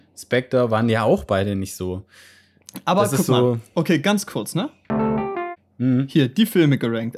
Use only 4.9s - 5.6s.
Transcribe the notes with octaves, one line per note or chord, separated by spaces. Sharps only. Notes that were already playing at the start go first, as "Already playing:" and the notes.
Already playing: D2 C3 A3
A4
G4
F4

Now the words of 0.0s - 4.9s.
Spectre, waren ja auch beide nicht so. Aber Das guck ist so- mal. Okay, ganz kurz, ne?